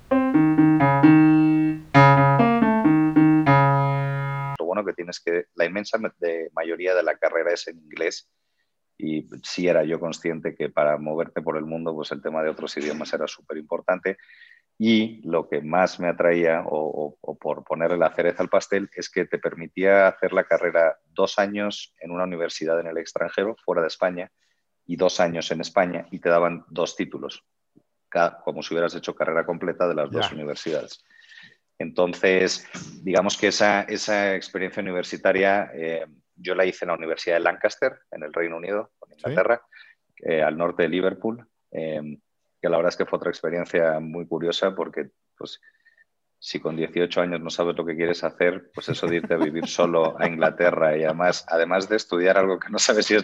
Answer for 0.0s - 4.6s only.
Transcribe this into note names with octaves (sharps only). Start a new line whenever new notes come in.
C4
D#3
D#3
C#3
D#3
C#3
C#3
A#3
A3
D#3
D#3
C#3